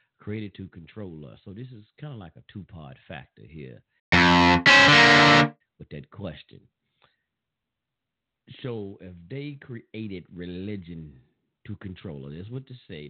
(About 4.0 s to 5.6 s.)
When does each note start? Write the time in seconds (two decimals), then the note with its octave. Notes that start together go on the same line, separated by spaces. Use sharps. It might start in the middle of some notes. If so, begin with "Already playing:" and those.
4.13 F2
4.67 C#4 C5
4.88 D3 A#3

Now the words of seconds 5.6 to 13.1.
with that question. So if they created religion to control us, that's what to say.